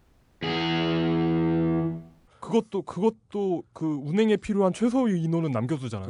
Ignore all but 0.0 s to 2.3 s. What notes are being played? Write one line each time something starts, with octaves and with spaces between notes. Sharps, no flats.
E2 G#4